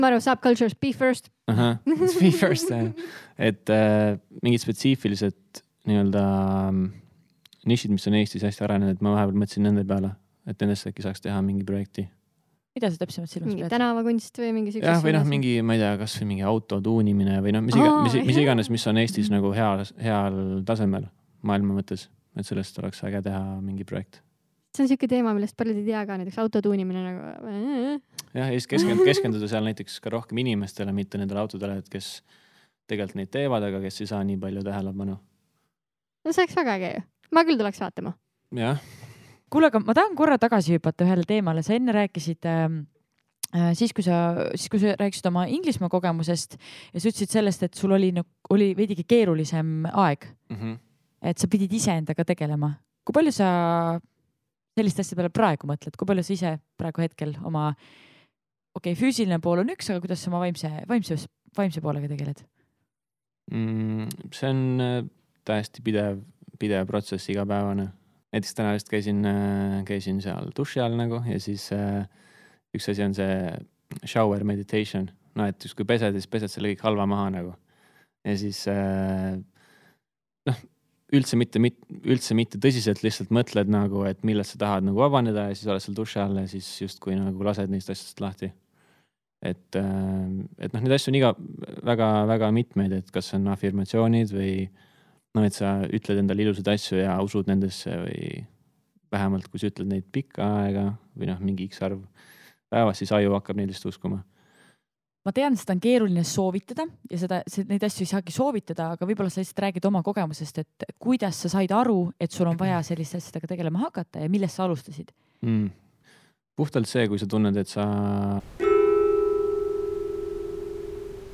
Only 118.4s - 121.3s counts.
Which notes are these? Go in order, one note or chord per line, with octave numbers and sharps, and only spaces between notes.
F4 G4 G#4 E6